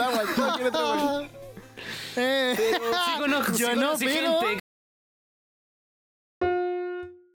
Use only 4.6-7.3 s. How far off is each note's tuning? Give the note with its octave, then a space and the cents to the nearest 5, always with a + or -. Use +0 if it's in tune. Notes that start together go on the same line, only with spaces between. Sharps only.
F4 +40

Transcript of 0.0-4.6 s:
agua. Eh. Pero sí conozco, Yo sí no, conocí pero- gente,